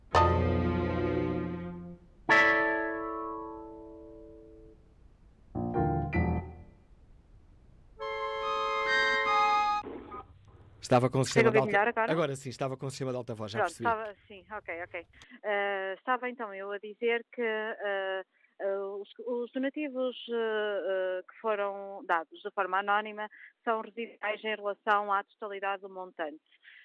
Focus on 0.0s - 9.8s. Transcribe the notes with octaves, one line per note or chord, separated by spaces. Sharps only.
B1 F2 F3 D5 D#5 A5
E4 A4 C#5 D5 E5
A#1
D#1 D3 E3 F4 A#4 G5
E1 F3 B6 D7
A4 C#5 C6
D#6
G6 A#6
G#5 D#6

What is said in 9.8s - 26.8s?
Estava com o sistema de alta... agora? agora sim, estava com o sistema de alta voz, já Pronto, percebi. Estava, sim, ok, ok. Uh, estava então eu a dizer que Uh, os, os, donativos uh, uh, que foram dados de forma anónima são residuais em relação à totalidade do montante.